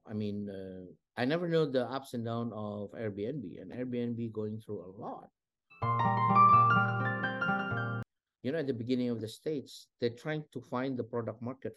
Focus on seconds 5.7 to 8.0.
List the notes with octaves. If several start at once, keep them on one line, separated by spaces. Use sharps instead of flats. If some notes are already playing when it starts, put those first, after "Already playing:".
Already playing: E6
A#2 C6
A#5
G3
C6
G3
D6
A#2 D6 E6
F6
G3
F6
C4
A6
C4 G6
F6
G3
F6
A#2
G6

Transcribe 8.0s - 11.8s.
You know, at the beginning of the states, they're trying to find the product market